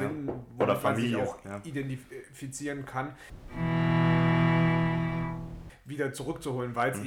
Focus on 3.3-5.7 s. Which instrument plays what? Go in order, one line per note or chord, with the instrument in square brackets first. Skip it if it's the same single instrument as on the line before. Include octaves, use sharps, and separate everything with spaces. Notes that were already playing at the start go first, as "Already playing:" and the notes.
[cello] B2 E3